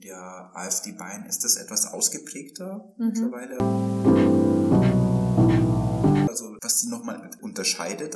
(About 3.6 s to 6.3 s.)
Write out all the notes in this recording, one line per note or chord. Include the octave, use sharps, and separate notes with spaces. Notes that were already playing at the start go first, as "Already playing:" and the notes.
Already playing: A2 G3 C4 E4 G4
G2 E3 A3 C4 G4
C2 B2 F#3 B3
B1 A2 E3
D3 G3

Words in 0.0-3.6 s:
der AfD Bayern ist das etwas ausgeprägter mhm. mittlerweile.